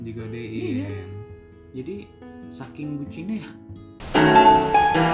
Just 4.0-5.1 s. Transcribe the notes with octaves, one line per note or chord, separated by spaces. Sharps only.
G2 D#3 F#3 A3 C#4 A#5
A5
G#5
E3 G3 A#3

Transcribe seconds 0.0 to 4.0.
digadein. Iya. jadi saking bucinnya ya.